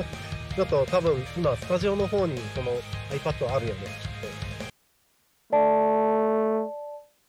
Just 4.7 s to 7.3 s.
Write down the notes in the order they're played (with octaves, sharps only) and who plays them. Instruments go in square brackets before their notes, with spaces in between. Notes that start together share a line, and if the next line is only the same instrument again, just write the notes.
[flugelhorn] A3 [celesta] D5 A5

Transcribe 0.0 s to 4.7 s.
ちょっと多分今、スタジオの方にこの iPad あるよね。